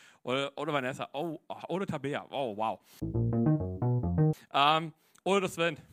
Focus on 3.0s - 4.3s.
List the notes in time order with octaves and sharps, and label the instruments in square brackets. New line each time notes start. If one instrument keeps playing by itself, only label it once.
[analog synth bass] A1
A#1
A#2
D#3
F#2
B2
F2
D#3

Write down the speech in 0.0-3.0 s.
Oder, oder Vanessa, oh, oder Tabea, oh, wow.